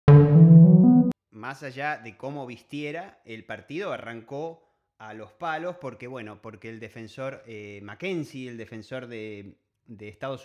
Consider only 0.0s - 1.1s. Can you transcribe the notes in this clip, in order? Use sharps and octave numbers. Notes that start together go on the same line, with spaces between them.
D3
E3
F#3
B3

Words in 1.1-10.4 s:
más allá de cómo vistiera, el partido arrancó a los palos porque, bueno, porque el defensor eh, Mackenzie, el defensor de, de Estados